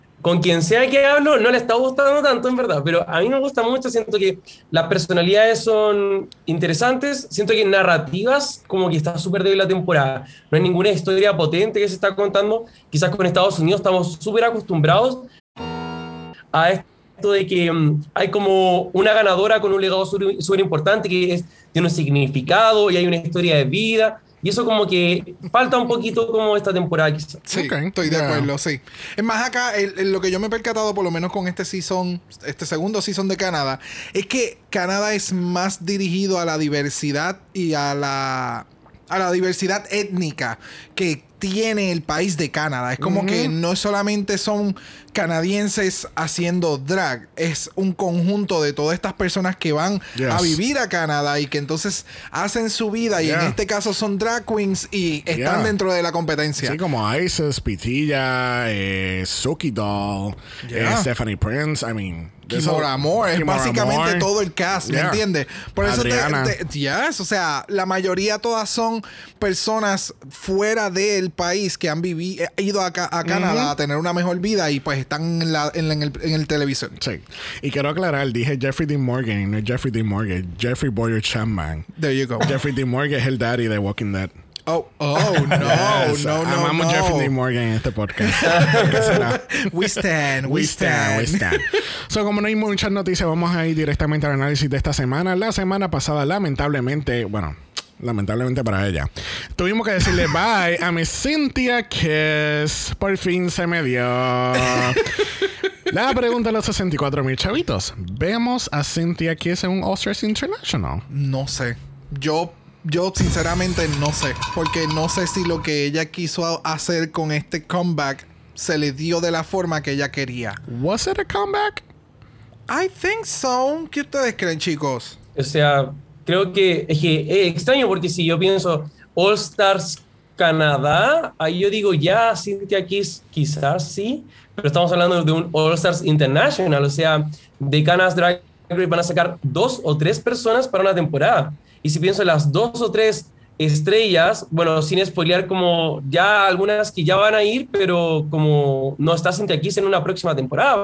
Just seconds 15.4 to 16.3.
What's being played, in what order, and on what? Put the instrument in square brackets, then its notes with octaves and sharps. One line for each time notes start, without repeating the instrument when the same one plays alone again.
[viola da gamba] E2 A#4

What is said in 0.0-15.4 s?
Con quien sea que hablo, no le está gustando tanto, en verdad, pero a mí me gusta mucho. Siento que las personalidades son interesantes. Siento que narrativas, como que está súper débil la temporada. No hay ninguna historia potente que se está contando. Quizás con Estados Unidos estamos súper acostumbrados